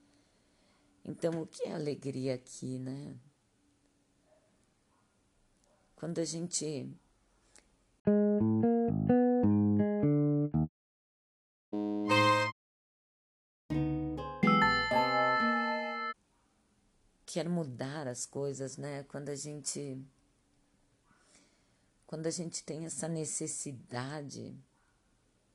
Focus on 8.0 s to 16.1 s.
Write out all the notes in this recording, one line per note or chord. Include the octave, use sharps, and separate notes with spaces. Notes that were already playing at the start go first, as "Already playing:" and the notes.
G#3
A2
A#3
G#1
B3
G#2
G#3
D3
D#2
G#2
A2 D#4 C5 C6
C#2 D3 B3 D#4
G#4 C5
E3 F#3 G#3 B3 G4 G#4 E6 C7
A#1 A5 A6
C3 B3 D#5 G#5 A5
A#3